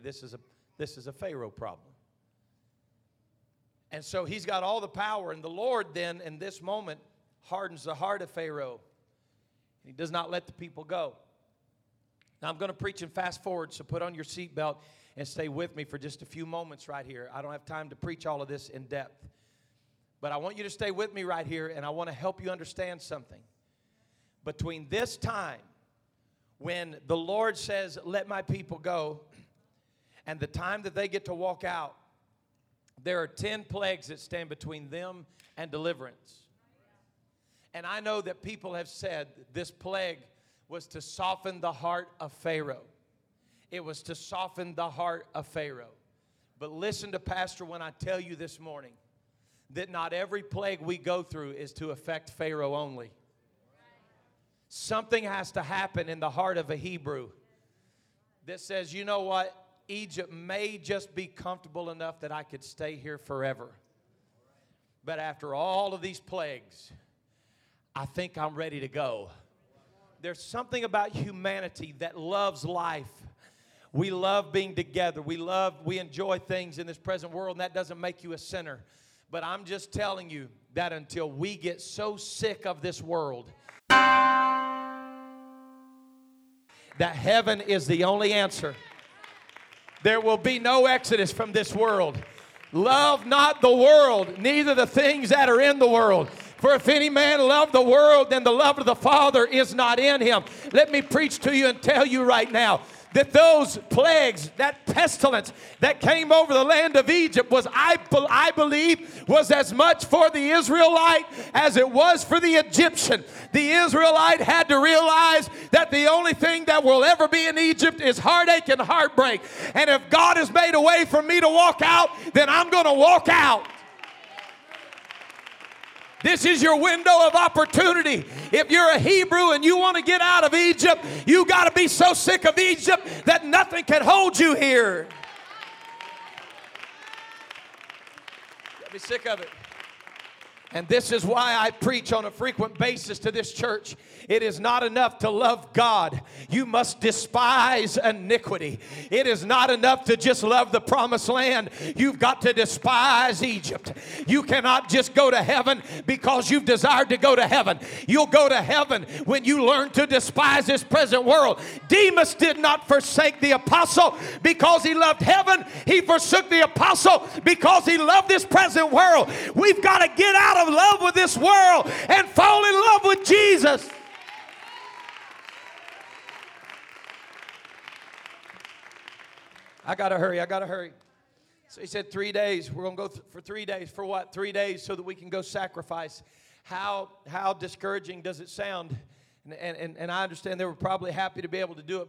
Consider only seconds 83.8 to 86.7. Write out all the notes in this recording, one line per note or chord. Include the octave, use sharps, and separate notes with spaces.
C4 C5 D5 F#5